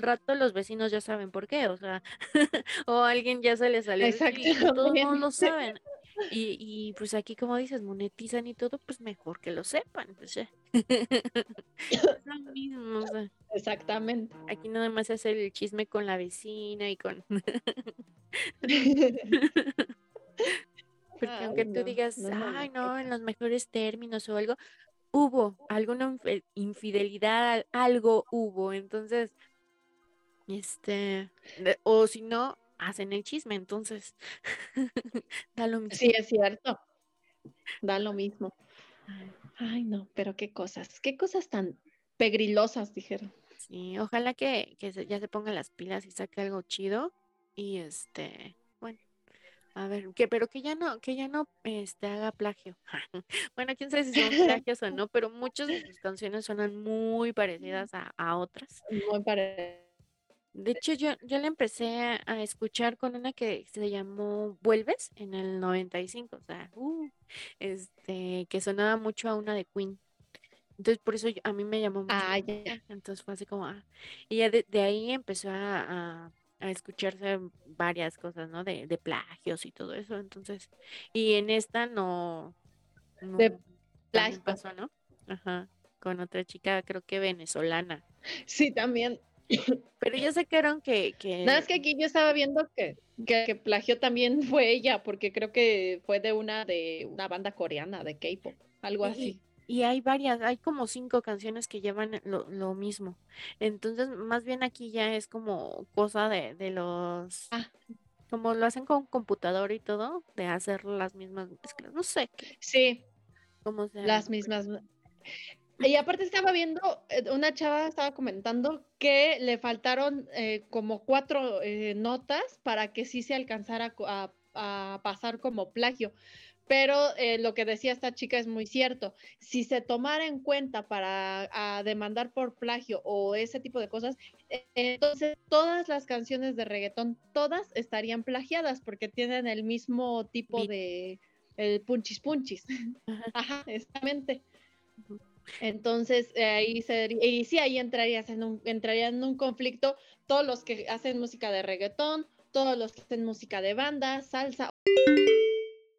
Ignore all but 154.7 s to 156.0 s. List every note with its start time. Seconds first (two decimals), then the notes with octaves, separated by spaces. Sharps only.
154.87 G4
154.97 C5
155.07 D4
155.17 G4
155.27 A4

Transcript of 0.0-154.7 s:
rato los vecinos ya saben por qué, o sea, o alguien ya se le salió, y todos lo saben. Y, y pues aquí, como dices, monetizan y todo, pues mejor que lo sepan. Pues, es lo mismo. Exactamente. Aquí nada más es el chisme con la vecina y con. Porque aunque tú digas, ay, no, en los mejores términos o algo, hubo alguna infidelidad, algo hubo, entonces, este, o si no, hacen el chisme, entonces, da lo mismo. Sí, es cierto, da lo mismo. Ay, no, pero qué cosas, qué cosas tan pegrilosas, dijeron. Sí, ojalá que, que ya se pongan las pilas y saque algo chido y este, bueno, a ver, que pero que ya no, que ya no este haga plagio. bueno, quién sabe si son plagios o no, pero muchas de sus canciones suenan muy parecidas a, otras. Muy parecidas. De hecho, yo, yo la empecé a, escuchar con una que se llamó Vuelves en el 95, o sea, uh, este, que sonaba mucho a una de Queen. Entonces, por eso a mí me llamó mucho. Ah, ya. Entonces fue así como, ah. Y ya de, ahí empezó a, a escucharse varias cosas, ¿no? De, de, plagios y todo eso. Entonces, y en esta no. de plagio. pasó, ¿no? Ajá. Con otra chica, creo que venezolana. Sí, también. Pero ya sacaron que. que... Nada, es que aquí yo estaba viendo que, que, plagio también fue ella, porque creo que fue de una de una banda coreana de K-pop, algo así. Y hay varias, hay como cinco canciones que llevan lo, mismo. Entonces, más bien aquí ya es como cosa de, de los... Ah. Como lo hacen con computador y todo, de hacer las mismas no sé. Sí. ¿Cómo se Las mismas. Y aparte estaba viendo, eh, una chava estaba comentando que le faltaron eh, como cuatro eh, notas para que sí se alcanzara a, a pasar como plagio pero eh, lo que decía esta chica es muy cierto. Si se tomara en cuenta para demandar por plagio o ese tipo de cosas, eh, entonces todas las canciones de reggaetón, todas estarían plagiadas porque tienen el mismo tipo de el punchis punchis. Ajá, exactamente. Entonces, eh, ahí sería, y sí, ahí entrarías en un, entrarían en un conflicto todos los que hacen música de reggaetón todos los que hacen música de banda, salsa,